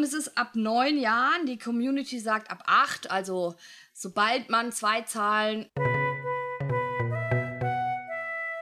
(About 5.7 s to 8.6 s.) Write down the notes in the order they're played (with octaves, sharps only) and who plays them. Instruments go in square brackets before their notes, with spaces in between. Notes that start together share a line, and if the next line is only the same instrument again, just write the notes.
[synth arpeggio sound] C#3 [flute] B4
[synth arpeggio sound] B2
C#3
[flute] B4
[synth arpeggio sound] C#3
[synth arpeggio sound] B2 [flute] B4
[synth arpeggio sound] A#2
[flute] D#5
E5
[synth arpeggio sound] B2
[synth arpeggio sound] B2 [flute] F#5
[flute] E5